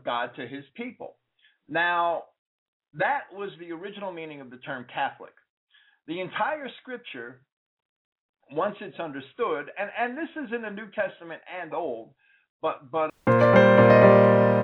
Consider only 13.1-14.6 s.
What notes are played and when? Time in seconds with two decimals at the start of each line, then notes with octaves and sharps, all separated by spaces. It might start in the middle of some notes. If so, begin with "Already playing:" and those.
13.27 A#2 C5
13.41 D5
13.53 G3 C5
13.77 A#2 D5
13.90 D#5
14.01 G3 D5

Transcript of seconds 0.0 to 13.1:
God to his people. Now, that was the original meaning of the term Catholic. The entire scripture, once it's understood, and, and this is in the New Testament and Old, but but